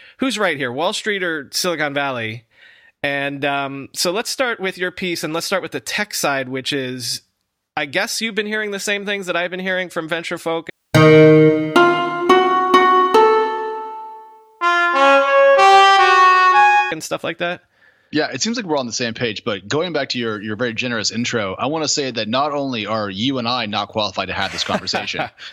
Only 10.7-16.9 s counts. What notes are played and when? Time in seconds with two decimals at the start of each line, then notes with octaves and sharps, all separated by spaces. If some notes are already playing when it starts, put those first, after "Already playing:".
10.95 D#3
11.76 F4
12.29 F#4
12.74 F#4
13.14 A4
14.61 F4
14.94 C#4
15.26 C#5
15.57 G4
15.99 F#4
16.54 G#5